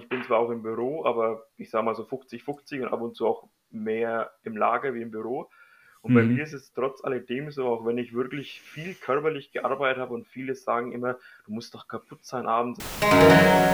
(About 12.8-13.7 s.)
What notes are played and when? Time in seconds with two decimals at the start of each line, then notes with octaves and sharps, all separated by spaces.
13.02 G#3
13.11 F#2
13.20 E3
13.30 F#3